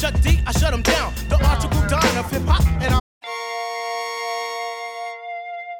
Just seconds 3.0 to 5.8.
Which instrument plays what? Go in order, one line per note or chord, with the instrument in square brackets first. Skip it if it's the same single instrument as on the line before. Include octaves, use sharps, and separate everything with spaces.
[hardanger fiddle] A#4 C#6 [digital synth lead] F5